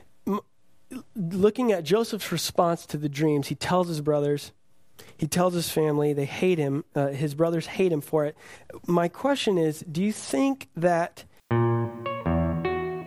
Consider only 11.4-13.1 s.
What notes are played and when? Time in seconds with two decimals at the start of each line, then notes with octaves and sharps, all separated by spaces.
11.51 A#2
12.06 C#5
12.26 E2
12.65 F#4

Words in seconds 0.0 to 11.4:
m- looking at Joseph's response to the dreams, he tells his brothers, he tells his family, they hate him, uh, his brothers hate him for it. My question is do you think that